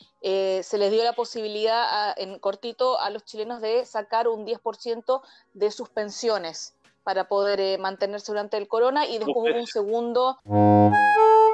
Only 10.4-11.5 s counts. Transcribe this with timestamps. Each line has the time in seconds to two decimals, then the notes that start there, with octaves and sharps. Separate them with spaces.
10.48 G#2
10.92 G#5
11.16 A4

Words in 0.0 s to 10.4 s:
Eh, se les dio la posibilidad en cortito a los chilenos de sacar un 10% de sus pensiones para poder eh, mantenerse durante el corona y después hubo un segundo...